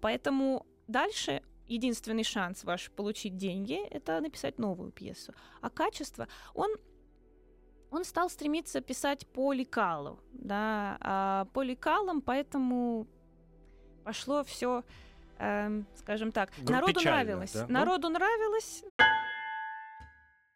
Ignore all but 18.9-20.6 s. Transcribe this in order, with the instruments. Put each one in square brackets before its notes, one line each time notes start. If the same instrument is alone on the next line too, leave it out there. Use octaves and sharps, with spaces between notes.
[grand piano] A5 F#6 G#6 C7 F#7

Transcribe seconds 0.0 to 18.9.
поэтому дальше единственный шанс ваш получить деньги— это написать новую пьесу. А качество, он он стал стремиться писать по лекалу, да, а, по лекалам, поэтому пошло все, скажем так, Гру- народу печально, нравилось, да? Ну. народу нравилось,